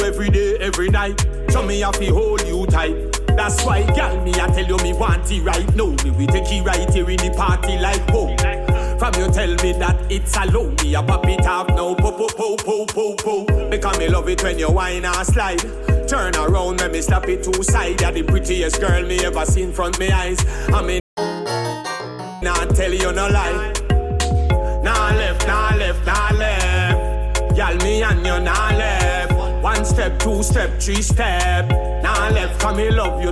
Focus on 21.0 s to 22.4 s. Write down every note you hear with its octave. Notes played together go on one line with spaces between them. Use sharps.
F3 G#3 D#4
A#2 A#4 C#5 E5 F#5 A5
D#4 A5
F#4 C5 A#5 D6
B1
F#3